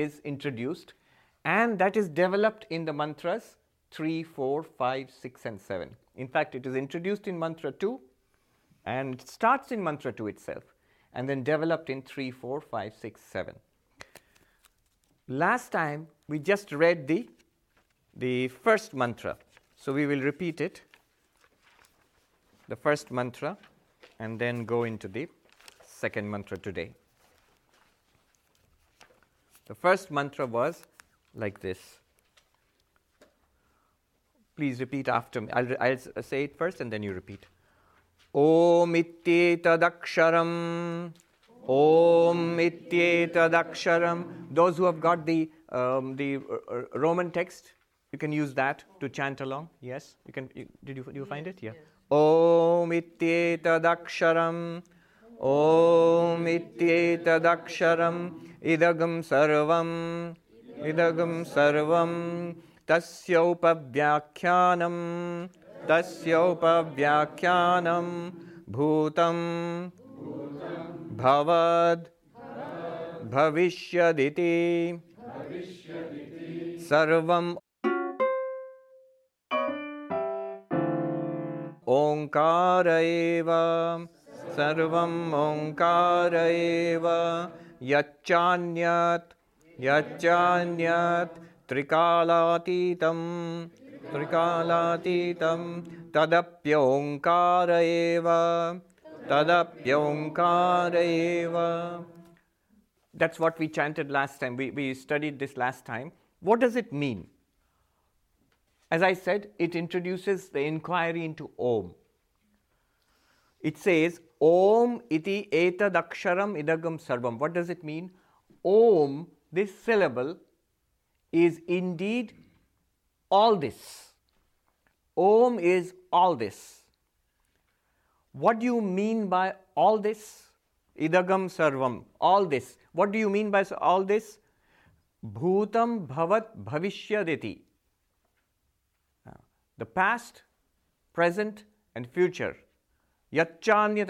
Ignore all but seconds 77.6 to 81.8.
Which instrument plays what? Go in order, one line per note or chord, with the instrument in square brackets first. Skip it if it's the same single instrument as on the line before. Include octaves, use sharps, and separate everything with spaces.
[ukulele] C#4 F4 F#4
C5
[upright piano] B3 C#5 D#5 C#6 D7 F#7
D4
G3 E5
D3 E3 A3 C4 F4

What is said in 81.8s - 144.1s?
ओङ्कार एव। सर्वम् ओङ्कार एव। यच्चान्यत् यच्चान्यत् त्रिकालातीतं त्रिकालातीतं तदप्योङ्कार एव tadaphyankareva. That's what we chanted last time. We, we studied this last time. What does it mean? As I said, it introduces the inquiry into Om. It says, Om iti etadaksharam idagam sarvam. What does it mean? Om, this syllable, is indeed all this. Om is all this. What do you mean by all this? Idagam sarvam, all this. What do you mean by all this? Bhutam bhavat bhavishyaditi the past, present, and future. Yachanyat